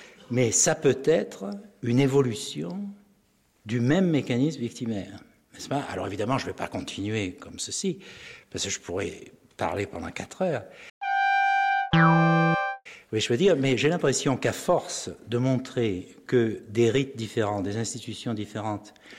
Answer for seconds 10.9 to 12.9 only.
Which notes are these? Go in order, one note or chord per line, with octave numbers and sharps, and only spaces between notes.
F#5 G5
E3 C5 D5 G5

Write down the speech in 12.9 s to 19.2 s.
Oui, je veux dire, mais j'ai l'impression qu'à force de montrer que des rites différents, des institutions différentes,